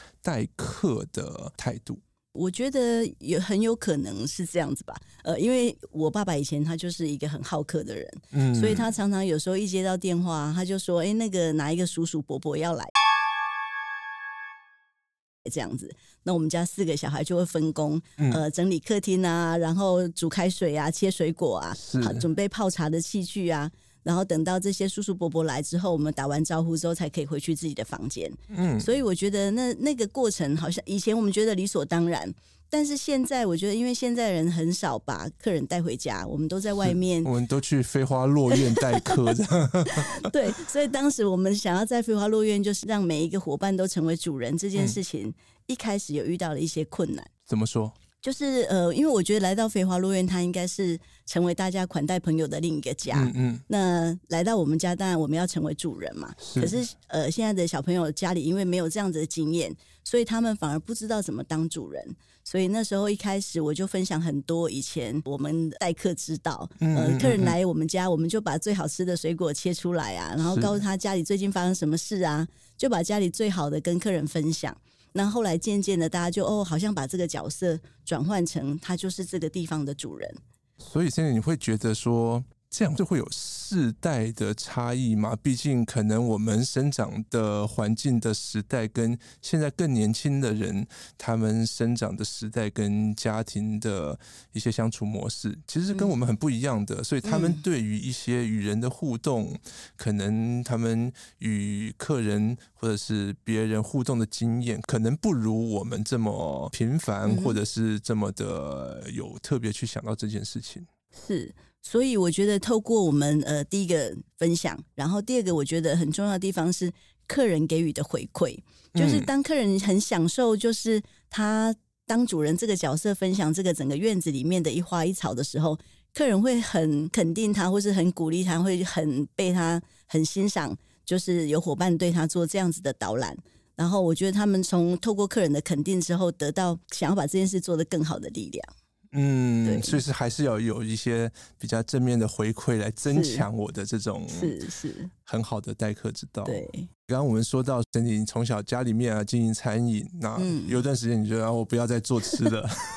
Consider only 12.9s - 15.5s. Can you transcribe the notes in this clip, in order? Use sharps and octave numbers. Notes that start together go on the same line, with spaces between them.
G#5 A5 C#6 D6 G#6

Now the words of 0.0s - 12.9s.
待客的态度。我觉得也很有可能是这样子吧，呃，因为我爸爸以前他就是一个很好客的人，嗯，所以他常常有时候一接到电话，他就说：“哎，那个哪一个叔叔伯伯要来？